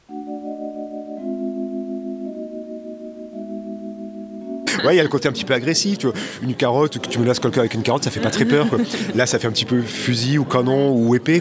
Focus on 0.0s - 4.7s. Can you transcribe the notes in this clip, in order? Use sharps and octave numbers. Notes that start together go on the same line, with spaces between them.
A3 D4 F#4 F#5
D5
D#5
G#3 C4 F4 E5
A#3 D#4 F#4 D#5
G#3 B3 D#4 F#4 E5
A#3 C#4 F#4 E5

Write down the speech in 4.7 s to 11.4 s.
ouais, il y a le côté un petit peu agressif. Tu vois. Une carotte, que tu menaces quelqu'un avec une carotte, ça fait pas très peur. quoi. Là, ça fait un petit peu fusil ou canon ou épée.